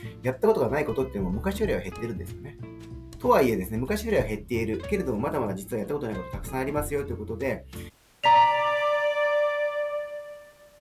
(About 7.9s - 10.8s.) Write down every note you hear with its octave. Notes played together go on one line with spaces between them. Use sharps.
D5 A#5 B6 F7